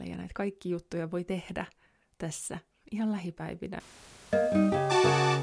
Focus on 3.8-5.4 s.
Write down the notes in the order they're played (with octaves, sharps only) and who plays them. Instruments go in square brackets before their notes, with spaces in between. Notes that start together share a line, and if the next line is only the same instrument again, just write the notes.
[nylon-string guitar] A#3 [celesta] D#5
[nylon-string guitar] G3 D#4
C#3 G4
[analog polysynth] F#4 A5 D6
[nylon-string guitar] C#3 A#4